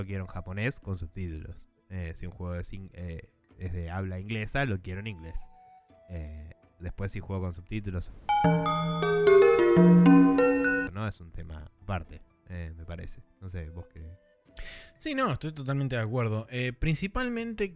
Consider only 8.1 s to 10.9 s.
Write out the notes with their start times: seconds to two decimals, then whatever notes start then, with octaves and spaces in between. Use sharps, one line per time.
8.29 G#5
8.44 E3
8.66 D#6
9.02 G#4
9.27 G4
9.42 A#4
9.59 F4
9.77 F3
10.06 C#4
10.38 B4
10.64 F#6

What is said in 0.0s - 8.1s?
quiero en japonés con subtítulos. Eh, si un juego eh, es de habla inglesa, lo quiero en inglés. Después si juego con subtítulos